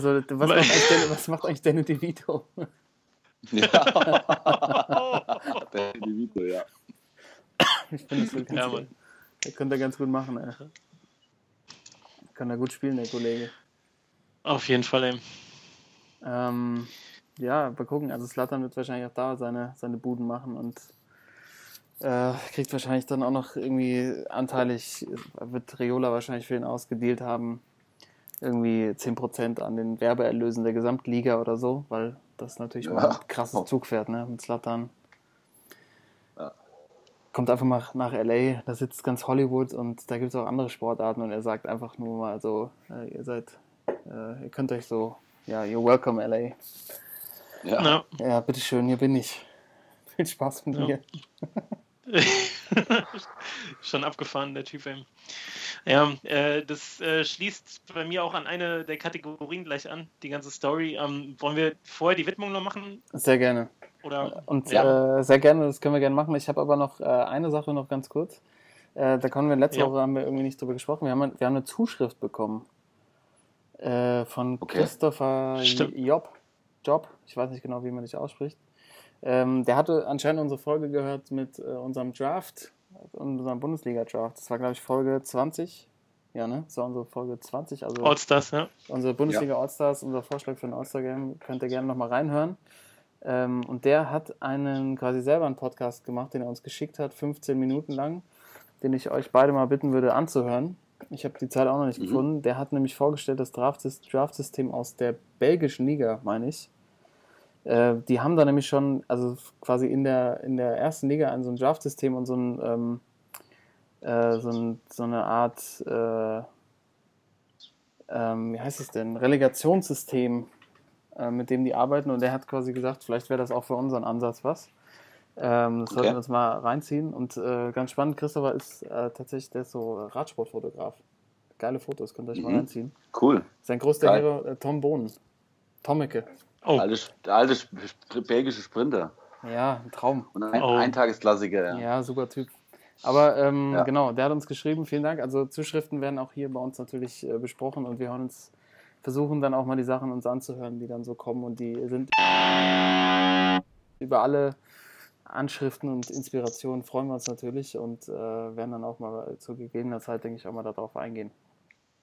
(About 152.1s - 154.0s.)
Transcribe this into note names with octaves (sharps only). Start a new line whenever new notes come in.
F#2 A5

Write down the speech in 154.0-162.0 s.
über alle Anschriften und Inspirationen freuen wir uns natürlich und äh, werden dann auch mal zu gegebener Zeit, denke ich, auch mal darauf eingehen.